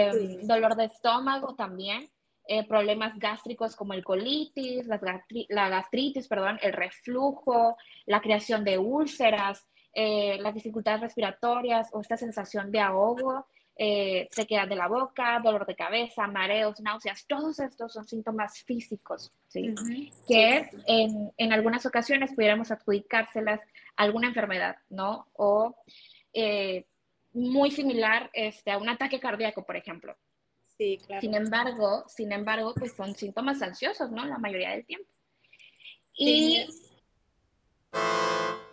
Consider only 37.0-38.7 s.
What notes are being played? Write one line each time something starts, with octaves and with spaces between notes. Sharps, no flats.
A2 E3 F3 A3 B4 C5